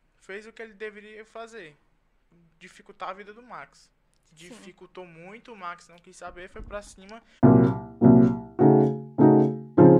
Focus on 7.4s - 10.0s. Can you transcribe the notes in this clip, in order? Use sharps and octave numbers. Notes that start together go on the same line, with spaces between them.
C2 A#2 F#3 A#3
C2 A#2 F#3 A#3
C#3 A3 D#4 F#4
C#3 A3 D#4 F#4
C#3 F3 C4 D#4